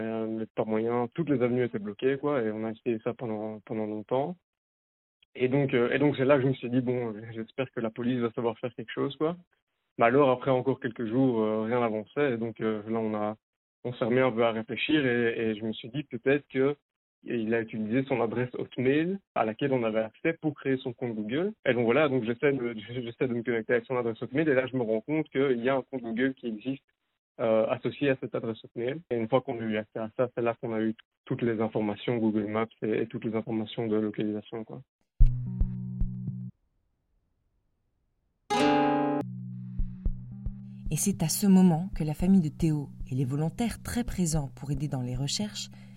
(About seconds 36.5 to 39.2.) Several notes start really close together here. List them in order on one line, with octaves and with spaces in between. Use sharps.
G#4 B3 C4 D3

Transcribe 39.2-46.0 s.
Et c'est à ce moment que la famille de Théo et les volontaires très présents pour aider dans les recherches